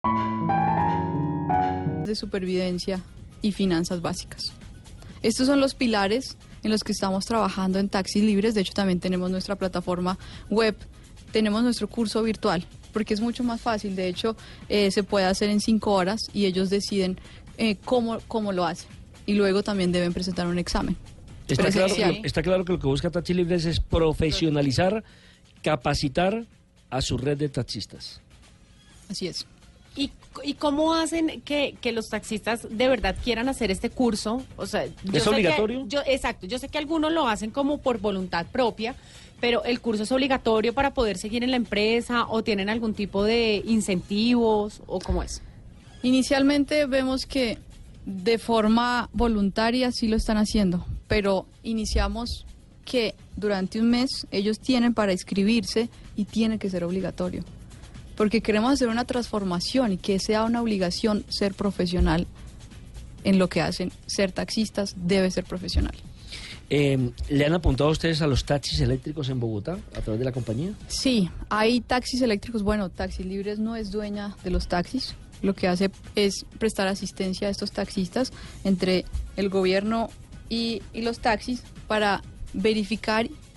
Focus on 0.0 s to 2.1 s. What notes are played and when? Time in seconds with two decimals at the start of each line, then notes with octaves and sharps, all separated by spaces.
0.04 A2 B5 C#6
0.41 E3
0.49 G5
0.58 G#5
0.68 A5
0.77 F#2 G#5 A#5
1.13 D3
1.49 F#2 F#5 G#5
1.86 D#3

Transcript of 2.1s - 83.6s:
de supervivencia y finanzas básicas. Estos son los pilares en los que estamos trabajando en Taxis Libres. De hecho, también tenemos nuestra plataforma web, tenemos nuestro curso virtual, porque es mucho más fácil. De hecho, eh, se puede hacer en cinco horas y ellos deciden cómo, cómo lo hacen. Y luego también deben presentar un examen. Está claro, que, está claro que lo que busca Taxi Libres es profesionalizar, capacitar a su red de taxistas. Así es. ¿Y, ¿Y cómo hacen que, que los taxistas de verdad quieran hacer este curso? O sea, yo ¿Es sé que- obligatorio? yo, exacto, yo sé que algunos lo hacen como por voluntad propia, pero el curso es obligatorio para poder seguir en la empresa o tienen algún tipo de incentivos o cómo es. Inicialmente vemos que de forma voluntaria sí lo están haciendo, pero iniciamos que durante un mes ellos tienen para inscribirse y tiene que ser obligatorio. Porque queremos hacer una transformación y que sea una obligación ser profesional en lo que hacen. Ser taxistas debe ser profesional. Eh, ¿Le han apuntado a ustedes a los taxis eléctricos en Bogotá a través de la compañía? Sí, hay taxis eléctricos. Bueno, Taxi Libres no es dueña de los taxis. Lo que hace es prestar asistencia a estos taxistas entre el gobierno y, y los taxis para verificar